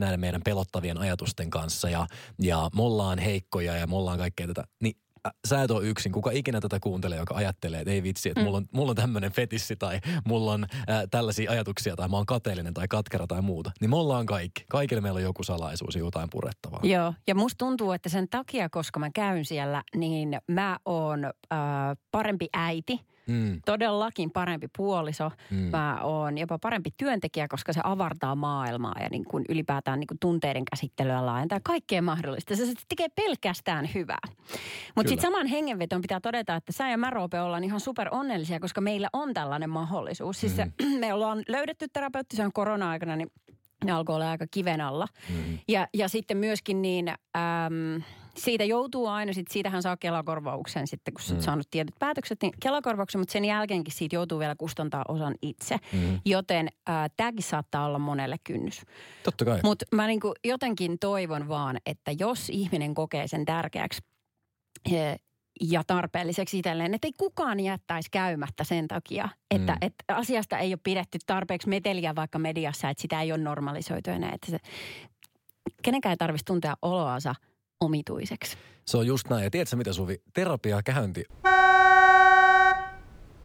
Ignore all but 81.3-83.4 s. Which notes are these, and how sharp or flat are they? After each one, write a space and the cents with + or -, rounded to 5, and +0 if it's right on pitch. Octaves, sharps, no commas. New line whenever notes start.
F#4 +20 G5 -40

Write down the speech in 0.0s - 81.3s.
näiden meidän pelottavien ajatusten kanssa ja, ja me ollaan heikkoja ja me ollaan kaikkea tätä. Niin sä et ole yksin. Kuka ikinä tätä kuuntelee, joka ajattelee, että ei vitsi, että mm. mulla on, mulla on tämmöinen fetissi tai mulla on äh, tällaisia ajatuksia tai mä oon kateellinen tai katkera tai muuta. Niin me ollaan kaikki. Kaikille meillä on joku salaisuus ja jotain purettavaa. Joo, ja musta tuntuu, että sen takia, koska mä käyn siellä, niin mä oon äh, parempi äiti, Mm. todellakin parempi puoliso. Mm. Mä oon jopa parempi työntekijä, koska se avartaa maailmaa ja niin kuin ylipäätään niin kuin tunteiden käsittelyä laajentaa. Kaikkea mahdollista. Se, tekee pelkästään hyvää. Mutta. Sitten saman hengenvetoon pitää todeta, että sä ja mä Roope ollaan ihan super onnellisia, koska meillä on tällainen mahdollisuus. Siis se, me ollaan löydetty terapeutti, se on korona-aikana, niin ne alkoi olla aika kiven alla. Mm. Ja, ja sitten myöskin niin, äm, siitä joutuu aina, sit siitähän saa Kelakorvauksen sitten, kun sä oot saanut tietyt päätökset, niin Kelakorvauksen, mutta sen jälkeenkin siitä joutuu vielä kustantaa osan itse. Mm. Joten äh, tämäkin saattaa olla monelle kynnys. Totta kai. Mutta mä niinku jotenkin toivon vaan, että jos ihminen kokee sen tärkeäksi ja tarpeelliseksi itselleen, että ei kukaan jättäisi käymättä sen takia, että, Mm. että asiasta ei ole pidetty tarpeeksi meteliä vaikka mediassa, että sitä ei ole normalisoitu enää. Että se, kenenkään ei tarvitsisi tuntea oloansa omituiseksi. Se on just näin. Ja tiedätkö mitä Suvi? Terapiakäynti